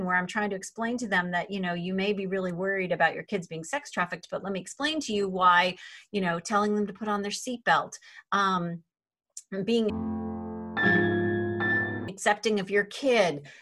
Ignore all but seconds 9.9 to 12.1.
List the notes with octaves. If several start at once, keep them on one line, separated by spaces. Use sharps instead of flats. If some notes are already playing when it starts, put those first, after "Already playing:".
Already playing: F2 A3
A6
G#2 F3 G#3 G#6
A6